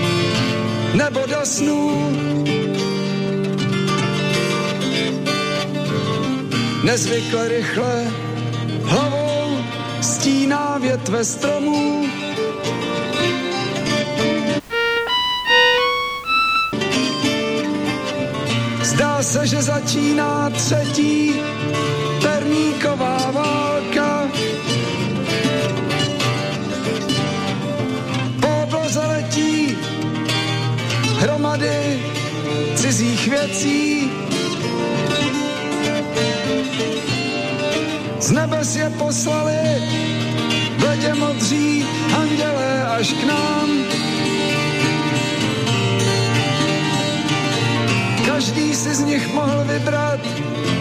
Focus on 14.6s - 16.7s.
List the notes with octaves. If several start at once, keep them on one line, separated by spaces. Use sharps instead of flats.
A#4
B5
B4 A#5
C#6
E6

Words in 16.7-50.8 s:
Se, že začíná třetí perníková válka. Po obloze letí hromady cizích věcí. Z nebes je poslali bledě modří anděle až k nám. Každý si z nich mohl vybrat